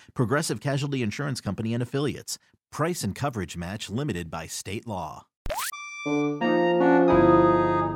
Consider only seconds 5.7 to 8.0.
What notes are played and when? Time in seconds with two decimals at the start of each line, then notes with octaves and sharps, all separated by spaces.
5.73 D6
6.05 D3
6.41 F3 A#3 D#4 A#5
6.80 C#4 D4 F#4
7.08 G1 D#4 E4 G#4 D#6